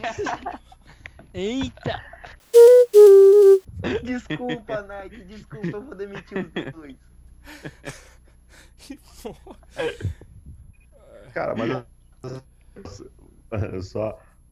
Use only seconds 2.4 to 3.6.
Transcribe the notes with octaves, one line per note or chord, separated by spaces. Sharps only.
A#4
B4
G#4
G4
G#4
G4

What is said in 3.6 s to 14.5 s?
Desculpa, Nike, desculpa, eu vou demitir os dois. Que porra. Cara, mas eu só